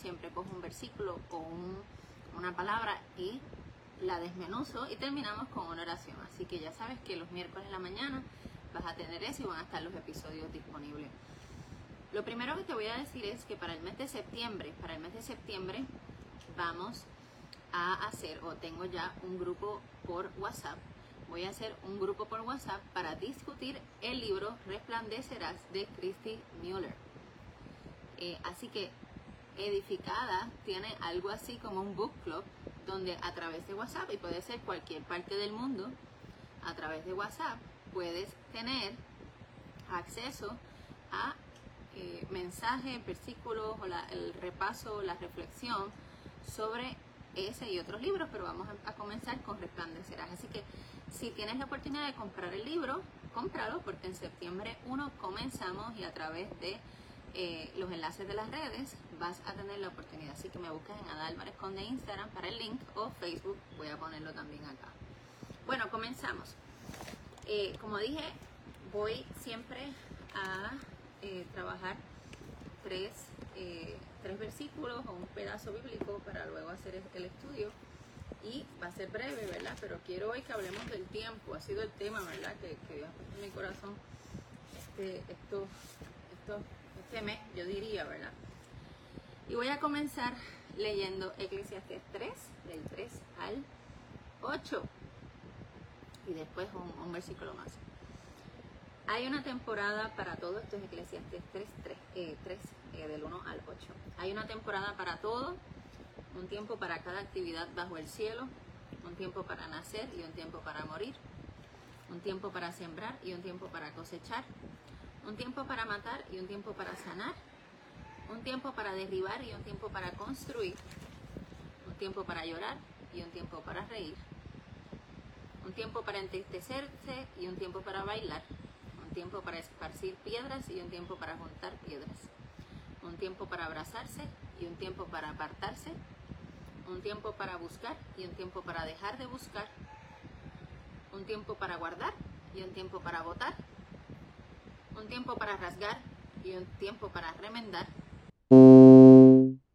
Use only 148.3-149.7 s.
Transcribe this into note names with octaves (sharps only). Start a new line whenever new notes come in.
C3